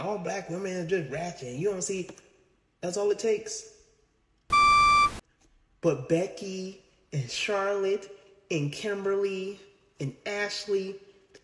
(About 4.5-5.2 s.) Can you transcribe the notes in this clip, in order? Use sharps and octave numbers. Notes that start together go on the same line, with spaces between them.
D6